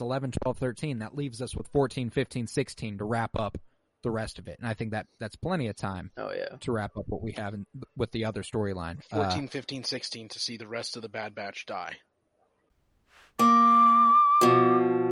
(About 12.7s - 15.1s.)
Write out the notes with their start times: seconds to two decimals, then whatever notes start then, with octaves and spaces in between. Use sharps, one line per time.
13.39 A#3 D6
14.41 B2 F3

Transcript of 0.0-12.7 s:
11, 12, 13, that leaves us with 14, 15, 16 to wrap up the rest of it. And I think that that's plenty of time Oh, yeah. to wrap up what we have in, with the other storyline. 14, Uh, 15, 16 to see the rest of the Bad Batch die.